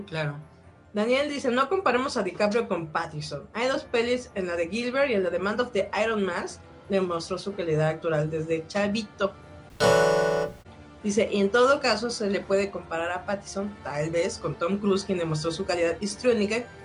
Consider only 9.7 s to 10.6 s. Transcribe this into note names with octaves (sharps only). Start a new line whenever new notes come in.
D3 E3 F#3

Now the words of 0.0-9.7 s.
Claro. Daniel dice, no comparemos a DiCaprio con Pattinson. Hay dos pelis, en la de Gilbert y en la de Man of the Iron Mask, demostró su calidad actoral desde chavito.